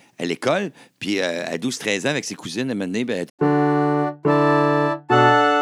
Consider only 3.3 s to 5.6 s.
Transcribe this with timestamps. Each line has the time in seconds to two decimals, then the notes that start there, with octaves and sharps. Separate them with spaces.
3.41 D3 D4 F#4 D5
4.25 D3 E4 D5 A5
5.10 B2 D4 A4 F#5 A5